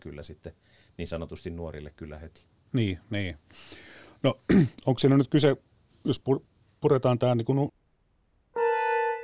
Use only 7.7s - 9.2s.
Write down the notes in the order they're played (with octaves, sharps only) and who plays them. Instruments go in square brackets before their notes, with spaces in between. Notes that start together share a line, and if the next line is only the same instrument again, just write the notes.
[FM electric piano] A#4 [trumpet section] B4 A5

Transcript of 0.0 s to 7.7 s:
kyllä sitten niin sanotusti nuorille kyllä heti. Niin, niin. No onko siinä nyt kyse, jos puretaan tämä niin